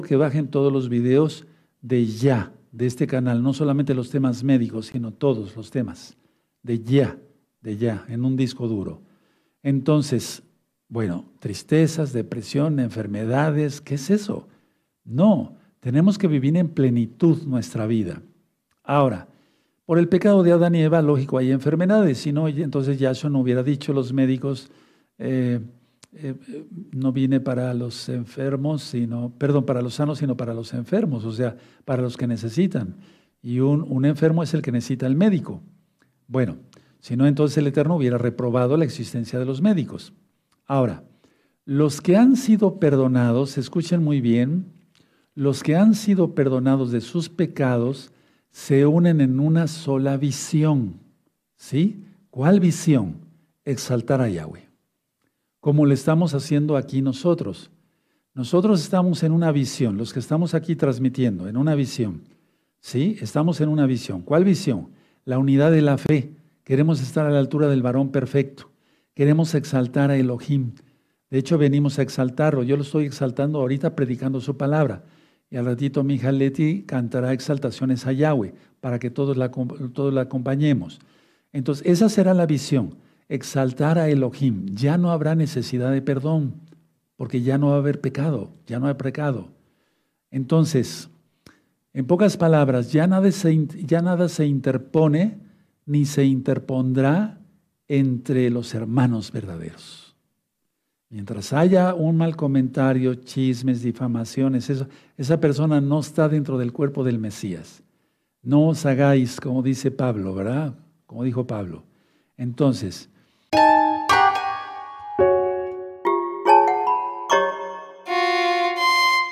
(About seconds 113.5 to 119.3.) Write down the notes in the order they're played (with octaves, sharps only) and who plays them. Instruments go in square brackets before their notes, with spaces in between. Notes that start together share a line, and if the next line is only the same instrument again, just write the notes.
[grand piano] D#4 [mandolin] G#5 A5
[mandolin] G4 G#4 F#5 [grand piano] A#5 C#6
[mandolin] G#5
[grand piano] F#4 C#5
[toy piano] F4 G4
F4 G#4 C#5 G#5 A5
F#5
B5
G4 C#5 D#5 A#5 C#6 D6
[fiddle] F4 F#4
C6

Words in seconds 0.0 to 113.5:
que bajen todos los videos de ya, de este canal, no solamente los temas médicos, sino todos los temas, de ya, de ya, en un disco duro. Entonces, bueno, tristezas, depresión, enfermedades, ¿qué es eso? No, tenemos que vivir en plenitud nuestra vida. Ahora, por el pecado de Adán y Eva, lógico, hay enfermedades, si no, entonces ya eso no hubiera dicho los médicos, eh, eh, no viene para los enfermos, sino, perdón, para los sanos, sino para los enfermos, o sea, para los que necesitan. Y un, un enfermo es el que necesita el médico. Bueno, si no, entonces el Eterno hubiera reprobado la existencia de los médicos. Ahora, los que han sido perdonados, escuchen muy bien, los que han sido perdonados de sus pecados se unen en una sola visión. ¿Sí? ¿Cuál visión? Exaltar a Yahweh como lo estamos haciendo aquí nosotros. Nosotros estamos en una visión, los que estamos aquí transmitiendo, en una visión. ¿Sí? Estamos en una visión. ¿Cuál visión? La unidad de la fe. Queremos estar a la altura del varón perfecto. Queremos exaltar a Elohim. De hecho, venimos a exaltarlo. Yo lo estoy exaltando ahorita predicando su palabra. Y al ratito mi hija Leti cantará exaltaciones a Yahweh para que todos la, todos la acompañemos. Entonces, esa será la visión exaltar a Elohim, ya no habrá necesidad de perdón, porque ya no va a haber pecado, ya no hay pecado. Entonces, en pocas palabras, ya nada se, ya nada se interpone ni se interpondrá entre los hermanos verdaderos. Mientras haya un mal comentario, chismes, difamaciones, esa persona no está dentro del cuerpo del Mesías. No os hagáis, como dice Pablo, ¿verdad? Como dijo Pablo. Entonces,